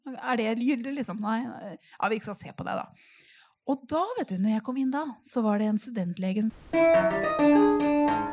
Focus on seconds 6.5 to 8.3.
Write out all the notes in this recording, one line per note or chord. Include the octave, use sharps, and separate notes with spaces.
E4
F#2
G3
D#5
D4
G#4
D4
G#2